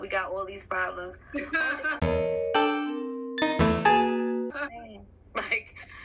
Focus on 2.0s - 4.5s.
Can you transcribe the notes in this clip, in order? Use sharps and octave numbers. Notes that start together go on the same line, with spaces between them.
E2 A#4 C#5 D#5
D4 A4 G5
C4 A#4
D#4 A6
E2 E3 A3
A#3 F#4 G#4 B4 G#5 A5